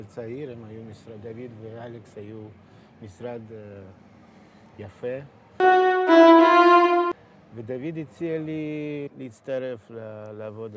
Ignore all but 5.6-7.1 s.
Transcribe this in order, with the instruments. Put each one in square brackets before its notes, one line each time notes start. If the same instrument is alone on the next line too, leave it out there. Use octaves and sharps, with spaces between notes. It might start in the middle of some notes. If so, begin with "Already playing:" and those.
Already playing: [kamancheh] F#4
E4
F4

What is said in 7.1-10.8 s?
ודוד הציע לי להצטרף ל- לעבוד